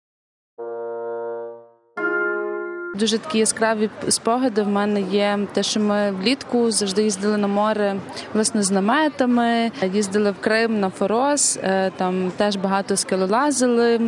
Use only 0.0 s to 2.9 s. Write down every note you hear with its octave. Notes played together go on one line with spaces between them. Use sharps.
A#2
G#3 F4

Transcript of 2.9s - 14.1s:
дуже такі яскраві спогади в мене є те, що ми влітку завжди їздили на море власне з наметами, їздили в Крим на Форос. е, Там теж багато скелолазили